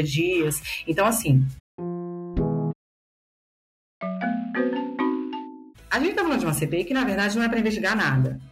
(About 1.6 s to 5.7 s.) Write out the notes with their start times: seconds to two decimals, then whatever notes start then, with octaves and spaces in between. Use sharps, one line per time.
1.78 F3
2.37 B2 D#3 E3 G#3
4.01 F#3 E5
4.21 A3 B3 F5
4.55 B3 C4 F#4 B4 C5
4.73 C#4 A5
4.99 C4 D#4 F#4 B5
5.33 A5